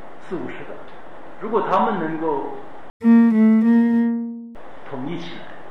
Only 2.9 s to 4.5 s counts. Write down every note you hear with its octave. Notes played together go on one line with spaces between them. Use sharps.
A#3
A3
A#3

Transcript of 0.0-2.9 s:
四五十个，如果他们能够